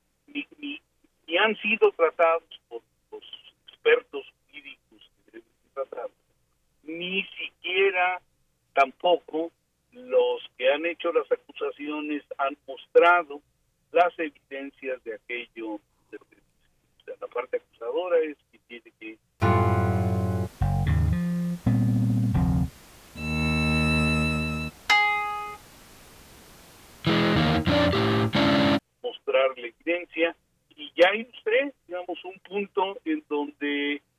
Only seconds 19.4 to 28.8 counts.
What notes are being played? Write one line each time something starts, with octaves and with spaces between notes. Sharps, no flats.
F#2 A2 G3 B3 F4
F#1
D#2 G#2 C#3
F3
A#2 G3 B3 C4
F1 D2 F3 C4
D#2 E6
G#4
E3 G#3
E2 D#3 A#3
F2 F3 C#4 D4 D5
A2 G4
G#3 C#4 D4 E4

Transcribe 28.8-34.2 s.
mostrar la evidencia y ya ilustré, digamos, un punto en donde